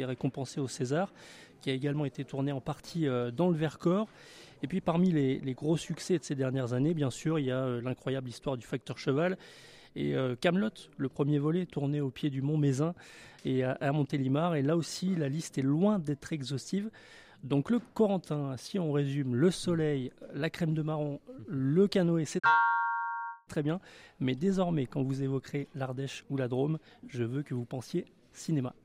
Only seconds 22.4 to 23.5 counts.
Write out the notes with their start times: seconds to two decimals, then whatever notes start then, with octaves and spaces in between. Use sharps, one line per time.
22.44 A#5 C#6 F6 G6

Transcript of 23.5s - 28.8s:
très bien. Mais désormais, quand vous évoquerez l'Ardèche ou la Drôme, je veux que vous pensiez cinéma.